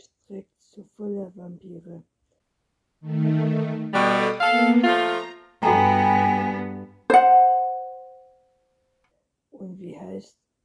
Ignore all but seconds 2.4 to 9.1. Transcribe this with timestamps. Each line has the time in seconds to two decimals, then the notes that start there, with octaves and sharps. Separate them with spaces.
3.01 D#3 A3
3.94 B2 G3 A4 D5 D#6
4.41 A#3 B3 A4 F5
4.84 F3 A3 F4 A#5
5.63 G2 B3 F#4 A4 G5 G#5 A#5
7.10 C5 F#5